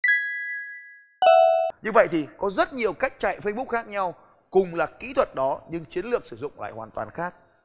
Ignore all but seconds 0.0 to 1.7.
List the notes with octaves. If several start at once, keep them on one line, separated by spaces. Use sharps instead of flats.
G#6 B6
E5 F#5